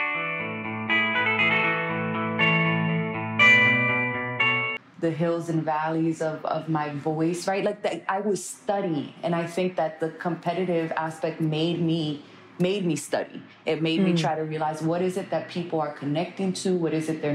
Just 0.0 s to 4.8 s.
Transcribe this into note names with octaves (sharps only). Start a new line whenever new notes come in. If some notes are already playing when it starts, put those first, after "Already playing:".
Already playing: D4 F#4
E3
A2
A2
A2 E4 G#4
A2 B4
A4
E3 G#4
F#4 A4
E3
A2
E3
E3 A4 C#5
A2
A2
A2
B2 B4 D5
B2
B2
B2
B2 A4 C#5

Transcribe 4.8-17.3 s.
the hills and valleys of, of my voice. Right, like that, I was studying, and I think that the competitive aspect made me made me study. It made mm. me hmm. try to realize what is it that people are connecting to, what is it they're